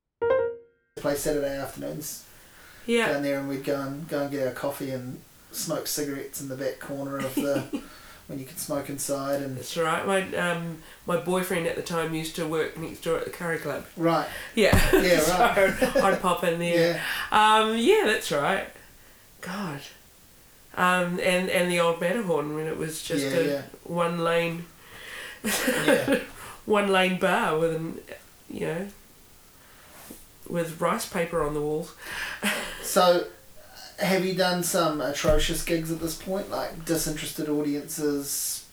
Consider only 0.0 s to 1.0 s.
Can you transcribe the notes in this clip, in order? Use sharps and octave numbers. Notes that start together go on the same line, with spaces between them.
A#4
C5
A#4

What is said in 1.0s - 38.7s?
play Saturday afternoons yeah down there, and we'd go and go and get our coffee and smoke cigarettes in the back corner of the when you could smoke inside and That's right. My um, my boyfriend at the time used to work next door at the curry club. right, Yeah. Yeah, so I'd pop in there. yeah, Um, yeah, that's right. God. Um, and and the old Matterhorn when it was just Yeah, a yeah. one lane yeah. one lane bar with an you know with rice paper on the walls. So, have you done some atrocious gigs at this point, like disinterested audiences?